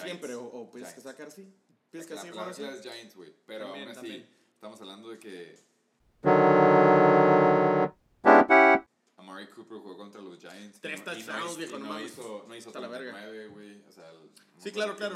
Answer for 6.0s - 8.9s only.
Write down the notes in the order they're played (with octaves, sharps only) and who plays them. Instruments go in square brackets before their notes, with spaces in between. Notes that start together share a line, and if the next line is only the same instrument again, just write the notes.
[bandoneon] D3 D#3 F#3
G#3 B3 C#4 D4 E4 G4
C#4 E4 G4 F#5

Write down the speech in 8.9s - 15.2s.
Amari Cooper jugó contra los Giants. Tres touchdowns, viejo, no no mames. hizo, no hizo Está la verga. 39, güey. O sea, el- Sí, claro, claro.